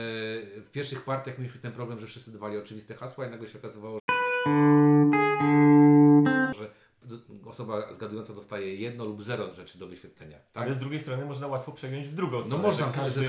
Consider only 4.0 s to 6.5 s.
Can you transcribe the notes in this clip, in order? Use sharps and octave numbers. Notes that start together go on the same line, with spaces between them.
B4
D3
G#4
D3
C4